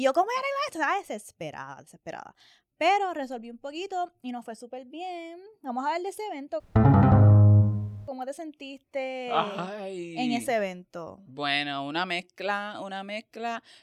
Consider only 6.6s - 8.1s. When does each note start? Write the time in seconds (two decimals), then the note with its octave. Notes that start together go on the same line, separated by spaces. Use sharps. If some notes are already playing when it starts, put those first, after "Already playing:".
6.76 A2
6.85 C#3
6.94 G2
7.03 C3
7.12 G#2